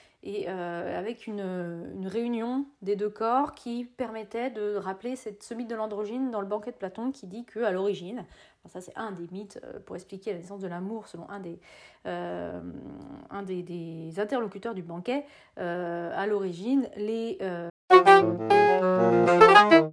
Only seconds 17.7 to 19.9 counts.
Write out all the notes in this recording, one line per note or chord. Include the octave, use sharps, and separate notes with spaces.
F3 F#4
F3 G4
A2
A2
F#3 G#4
F#3
F#3
A#2
F3
F3
F3 A4
G4
G#3 G#4
D#3 E4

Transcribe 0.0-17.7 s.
et euh, avec une, réunion des deux corps qui permettait de rappeler cette, ce mythe de l'androgyne dans le banquet de Platon qui dit que à l'origine, ça c'est un des mythes euh, pour expliquer la naissance de l'amour selon un des, euh, interlocuteurs du banquet, à l'origine les